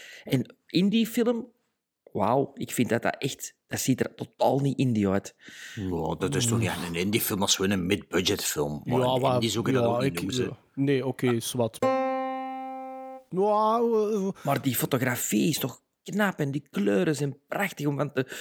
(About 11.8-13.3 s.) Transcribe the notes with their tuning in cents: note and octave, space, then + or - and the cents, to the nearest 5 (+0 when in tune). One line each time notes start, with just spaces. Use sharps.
C4 +5